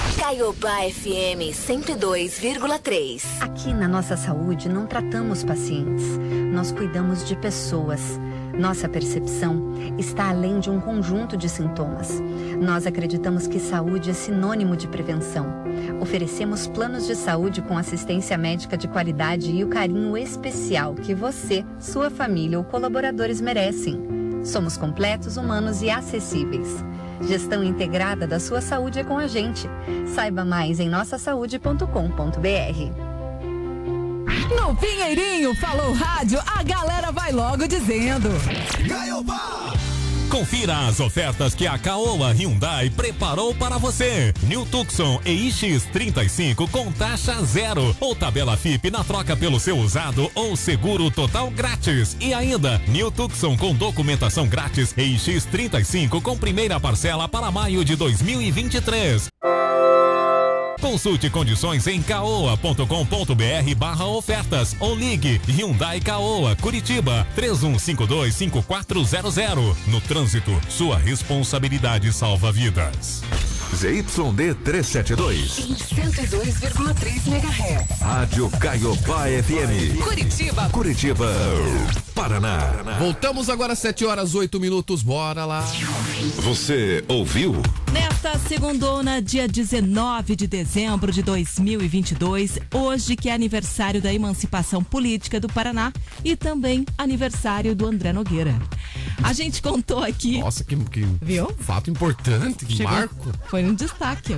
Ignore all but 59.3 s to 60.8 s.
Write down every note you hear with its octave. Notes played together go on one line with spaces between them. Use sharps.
C3 F3 F4 E5 D6 E6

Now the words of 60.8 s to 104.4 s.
Consulte condições em caoa.com.br barra ofertas ou ligue Hyundai Caoa Curitiba 31525400. No trânsito, sua responsabilidade salva vidas. ZYD 372. Em 102,3 MHz. Rádio Caiobá FM. Curitiba. Curitiba. Paraná. Voltamos agora às 7 horas 8 minutos, bora lá. Você ouviu? Nesta segundona, dia 19 de dezembro de 2022, hoje que é aniversário da emancipação política do Paraná e também aniversário do André Nogueira. A gente contou aqui. Nossa, que, que Viu? fato importante, que Chegou- marco. Foi um destaque.